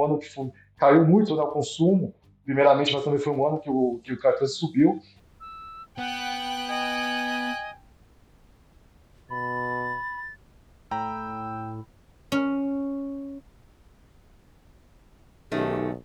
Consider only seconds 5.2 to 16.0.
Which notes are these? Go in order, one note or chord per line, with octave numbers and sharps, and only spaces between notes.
E6
B3 F#5 G5 F#6
D#5 G#5
B2 B5 A6
A2 G5 A#5 B5 E6
C#4
B1 D#3 A3 C#4 G4